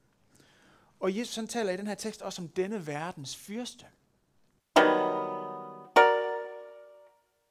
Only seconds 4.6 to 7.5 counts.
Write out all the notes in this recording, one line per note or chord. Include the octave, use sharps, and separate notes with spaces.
D#3 F#3 G3 B3
F#4 A#4 D5